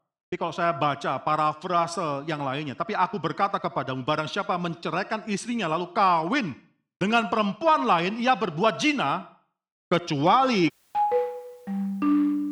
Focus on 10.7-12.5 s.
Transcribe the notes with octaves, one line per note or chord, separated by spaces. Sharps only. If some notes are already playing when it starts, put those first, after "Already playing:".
G#5
B4
G3
D4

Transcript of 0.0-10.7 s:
Tapi kalau saya baca parafrase yang lainnya, tapi aku berkata kepadamu, barang siapa menceraikan istrinya lalu kawin dengan perempuan lain, ia berbuat jina, kecuali